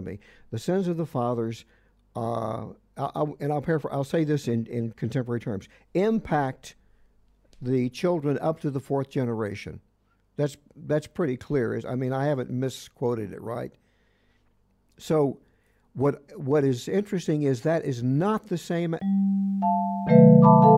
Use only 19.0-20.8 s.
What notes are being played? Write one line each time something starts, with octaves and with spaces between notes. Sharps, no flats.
G3
F5 A5
C3 D#3 F#3 A3 B4 E5
E5 A5 B5 D6
A4 F5 A5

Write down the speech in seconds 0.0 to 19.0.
me, the sins of the fathers, uh, I, I, and I'll paraphrase, I'll say this in, in contemporary terms, impact the children up to the fourth generation. That's that's pretty clear. I mean, I haven't misquoted it, right? So, what what is interesting is that is not the same.